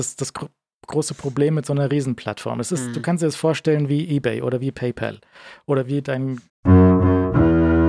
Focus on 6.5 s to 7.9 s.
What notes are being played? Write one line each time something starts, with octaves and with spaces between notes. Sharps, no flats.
F#2
F#2
E2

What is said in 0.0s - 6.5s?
das, das gro große Problem mit so einer Riesenplattform. Es ist, Mhm. du kannst dir das vorstellen wie eBay oder wie PayPal oder wie dein